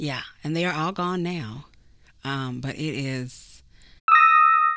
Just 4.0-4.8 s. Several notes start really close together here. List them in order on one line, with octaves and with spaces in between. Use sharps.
E6 D#6 A#6